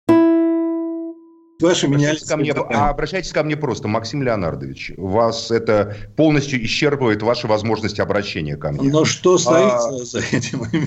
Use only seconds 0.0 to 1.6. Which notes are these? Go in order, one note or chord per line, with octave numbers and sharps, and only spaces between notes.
E4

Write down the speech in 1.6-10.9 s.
Ваши менялись. Ко, мне, а обращайтесь ко мне просто, Максим Леонардович. Вас это полностью исчерпывает ваши возможности обращения ко мне. Но что стоит А, за- этим?